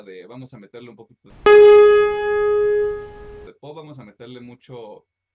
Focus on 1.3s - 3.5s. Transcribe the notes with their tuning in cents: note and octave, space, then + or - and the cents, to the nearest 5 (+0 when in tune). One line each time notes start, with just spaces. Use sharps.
G#4 +5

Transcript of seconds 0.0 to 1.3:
de vamos a meterle un poquito